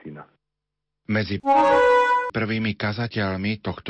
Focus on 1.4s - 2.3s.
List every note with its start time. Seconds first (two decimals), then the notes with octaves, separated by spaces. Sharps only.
1.46 C#4
1.54 D#4
1.62 C#5
1.70 B4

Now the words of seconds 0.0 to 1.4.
syna. Medzi